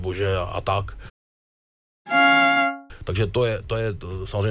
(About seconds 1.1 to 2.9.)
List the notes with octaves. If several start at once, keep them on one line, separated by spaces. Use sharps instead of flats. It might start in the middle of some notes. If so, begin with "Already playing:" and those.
C#4 F5